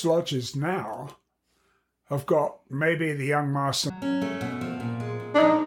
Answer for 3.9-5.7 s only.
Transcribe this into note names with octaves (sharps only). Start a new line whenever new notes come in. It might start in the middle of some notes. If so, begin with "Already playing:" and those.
Already playing: F#3
C#4
A3
B2
F3
A#2
G#3
A#2
D4
F3 D#4